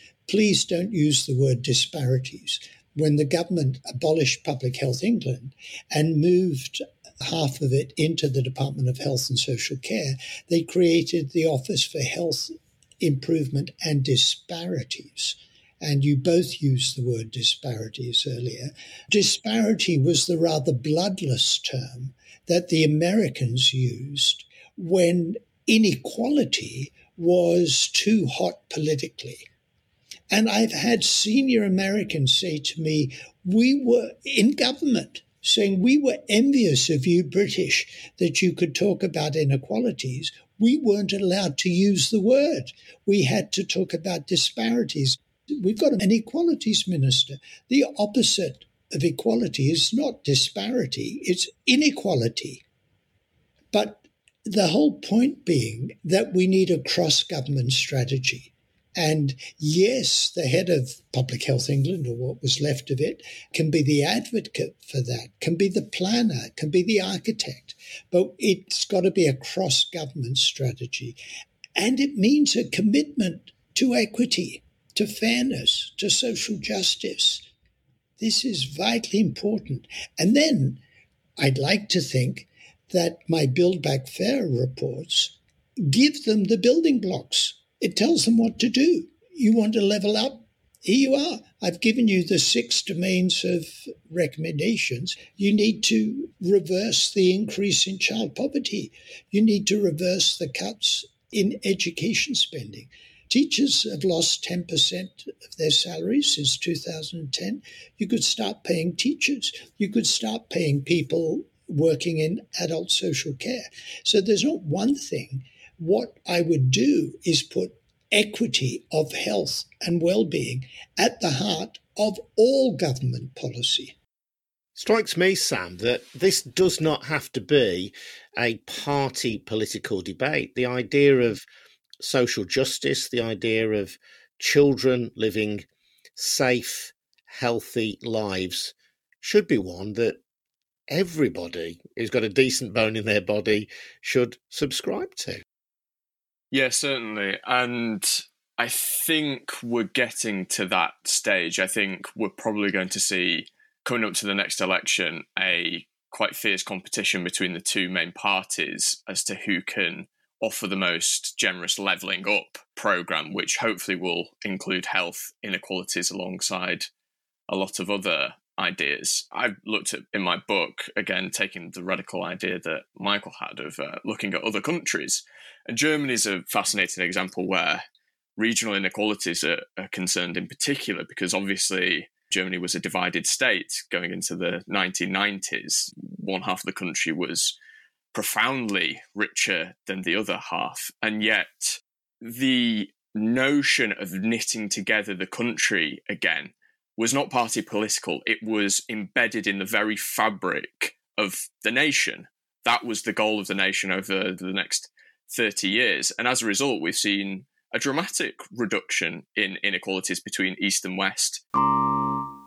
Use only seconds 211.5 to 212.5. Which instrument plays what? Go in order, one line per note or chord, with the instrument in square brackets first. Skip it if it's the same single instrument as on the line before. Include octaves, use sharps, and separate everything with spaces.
[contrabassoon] C#2 [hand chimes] A#5 C6 D6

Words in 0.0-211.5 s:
Please don't use the word disparities. When the government abolished Public Health England and moved half of it into the Department of Health and Social Care, they created the Office for Health Improvement and Disparities and you both used the word disparities earlier. Disparity was the rather bloodless term that the Americans used when inequality was too hot politically. And I've had senior Americans say to me, we were in government saying we were envious of you British that you could talk about inequalities. We weren't allowed to use the word. We had to talk about disparities. We've got an equalities minister. The opposite of equality is not disparity, it's inequality. But the whole point being that we need a cross government strategy. And yes, the head of Public Health England, or what was left of it, can be the advocate for that, can be the planner, can be the architect. But it's got to be a cross government strategy. And it means a commitment to equity to fairness, to social justice. This is vitally important. And then I'd like to think that my Build Back Fair reports give them the building blocks. It tells them what to do. You want to level up? Here you are. I've given you the six domains of recommendations. You need to reverse the increase in child poverty. You need to reverse the cuts in education spending. Teachers have lost 10% of their salaries since 2010. You could start paying teachers. You could start paying people working in adult social care. So there's not one thing. What I would do is put equity of health and well-being at the heart of all government policy. Strikes me, Sam, that this does not have to be a party political debate. The idea of social justice, the idea of children living safe, healthy lives should be one that everybody who's got a decent bone in their body should subscribe to. Yeah, certainly. And I think we're getting to that stage. I think we're probably going to see, coming up to the next election, a quite fierce competition between the two main parties as to who can offer the most generous levelling up program, which hopefully will include health inequalities alongside a lot of other ideas. I've looked at in my book, again, taking the radical idea that Michael had of uh, looking at other countries. And Germany is a fascinating example where regional inequalities are, are concerned in particular, because obviously Germany was a divided state going into the 1990s. One half of the country was profoundly richer than the other half. And yet, the notion of knitting together the country again was not party political, it was embedded in the very fabric of the nation. That was the goal of the nation over the next 30 years. And as a result, we've seen a dramatic reduction in inequalities between East and West